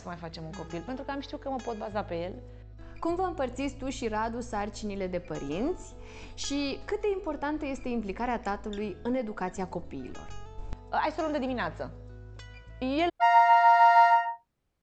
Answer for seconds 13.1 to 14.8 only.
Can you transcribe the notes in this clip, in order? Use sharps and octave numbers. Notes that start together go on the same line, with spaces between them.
F5 A#5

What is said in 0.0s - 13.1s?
mai facem un copil, pentru că am știut că mă pot baza pe el cum vă împărțiți tu și Radu sarcinile de părinți și cât de importantă este implicarea tatălui în educația copiilor? Hai să luăm de dimineață. El